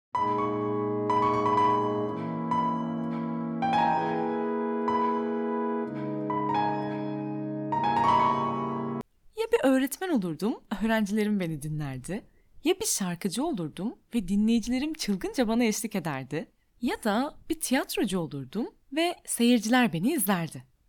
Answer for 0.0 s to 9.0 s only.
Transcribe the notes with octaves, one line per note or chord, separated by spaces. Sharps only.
A#2 G#3 D#4 G#4 B5
C#6
B5
C#6
C#6
B5
B5
E3 A#3 C#4 E4
B5
G5
G#5
A#5
A#3 E4 G#4 B4
B5
C#3 G#3 D#4
B5
A#5
G#5
C#3 G3 A#3 E4 A#5
G#5
A#5
C#6
B5
C#6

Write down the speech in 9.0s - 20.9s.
Ya bir öğretmen olurdum, öğrencilerim beni dinlerdi. Ya bir şarkıcı olurdum ve dinleyicilerim çılgınca bana eşlik ederdi. Ya da bir tiyatrocu olurdum ve seyirciler beni izlerdi.